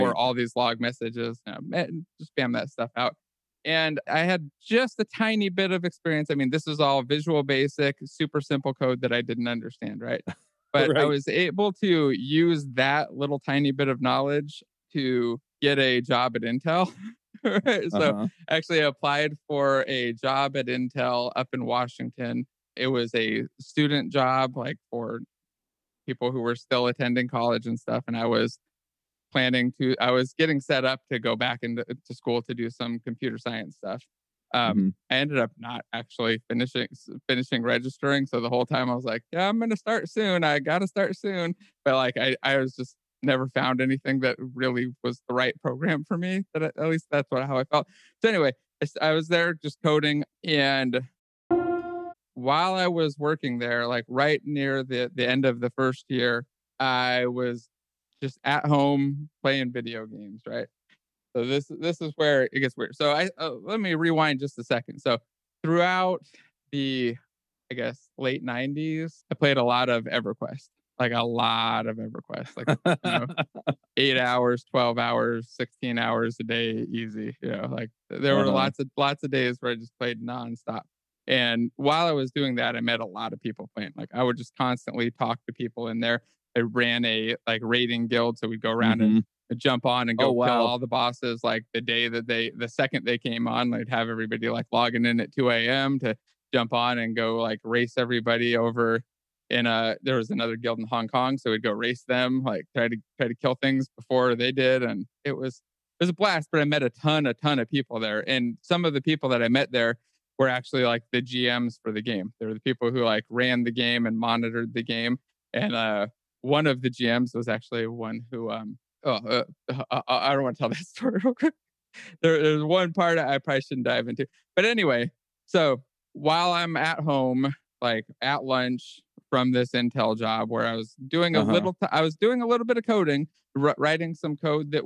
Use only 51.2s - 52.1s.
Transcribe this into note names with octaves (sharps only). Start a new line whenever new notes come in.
F4